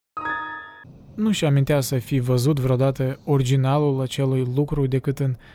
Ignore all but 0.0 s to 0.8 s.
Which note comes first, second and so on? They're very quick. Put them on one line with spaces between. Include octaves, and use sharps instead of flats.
D#6 A#5 G#6 A6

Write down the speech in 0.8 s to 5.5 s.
Nu-și amintea să fi văzut vreodată originalul acelui lucru decât în